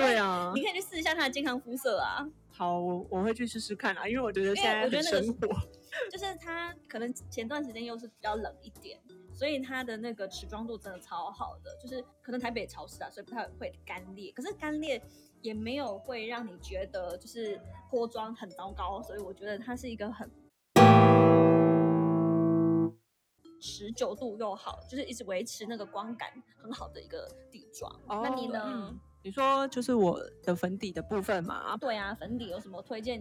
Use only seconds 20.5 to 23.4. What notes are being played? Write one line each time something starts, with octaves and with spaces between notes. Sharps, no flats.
A2 E3 A#3 G4